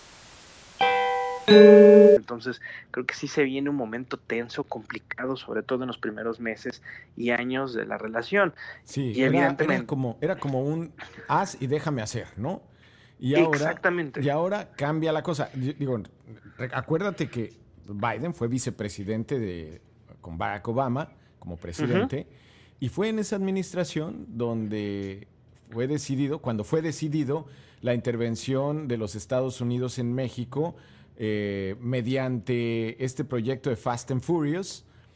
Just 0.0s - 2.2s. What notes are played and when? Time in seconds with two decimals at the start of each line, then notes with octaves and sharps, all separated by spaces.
0.81 B4 G5
1.48 G#3 A3 G#4 A4 D5